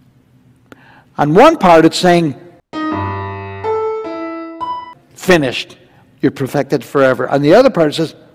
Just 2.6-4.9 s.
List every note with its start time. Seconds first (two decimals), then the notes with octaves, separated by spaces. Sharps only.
2.73 D#4
2.91 G2
3.64 A4
4.04 E4
4.61 B5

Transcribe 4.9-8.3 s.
finished. You're perfected forever. On the other part, it says